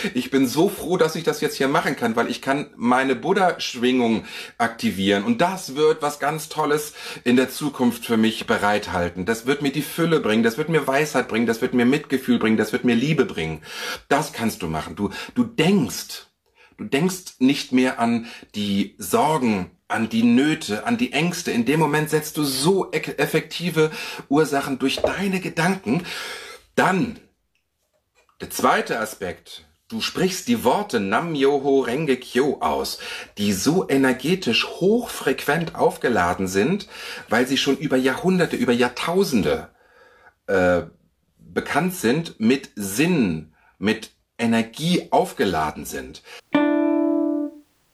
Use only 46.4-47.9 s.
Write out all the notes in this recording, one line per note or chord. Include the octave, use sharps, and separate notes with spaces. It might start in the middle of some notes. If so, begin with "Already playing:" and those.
D4 E4